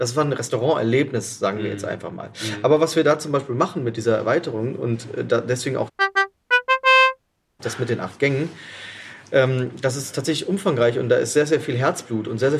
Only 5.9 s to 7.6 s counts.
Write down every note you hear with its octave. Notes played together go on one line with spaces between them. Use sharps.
G4
G4
B4
C5
C5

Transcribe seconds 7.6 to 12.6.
das mit den acht Gängen, ähm, das ist tatsächlich umfangreich und da ist sehr, sehr viel Herzblut und sehr, sehr